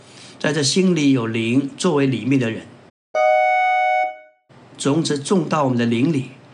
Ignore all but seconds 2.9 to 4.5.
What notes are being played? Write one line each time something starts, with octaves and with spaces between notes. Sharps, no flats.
D#5 F#5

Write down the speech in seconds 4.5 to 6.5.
种子种到我们的灵里，